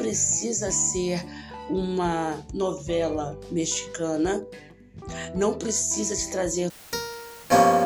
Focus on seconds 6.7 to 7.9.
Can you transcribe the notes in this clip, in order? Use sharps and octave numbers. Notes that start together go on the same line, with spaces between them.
A#4
G2 B2 F3 A#3 C#4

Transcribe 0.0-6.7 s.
precisa ser uma novela mexicana, não precisa te trazer